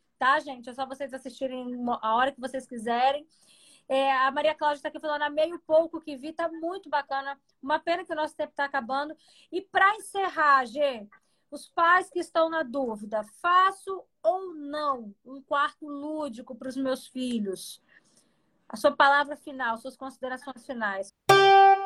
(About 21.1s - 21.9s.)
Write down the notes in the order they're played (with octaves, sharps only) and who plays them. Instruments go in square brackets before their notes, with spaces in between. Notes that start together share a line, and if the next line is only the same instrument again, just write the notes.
[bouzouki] G4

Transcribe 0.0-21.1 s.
tá, gente? É só vocês assistirem a hora que vocês quiserem. É, a Maria Cláudia está aqui falando, a meio pouco que vi, tá muito bacana. Uma pena que o nosso tempo está acabando. E para encerrar, Gê, os pais que estão na dúvida, faço ou não um quarto lúdico para os meus filhos? A sua palavra final, suas considerações finais.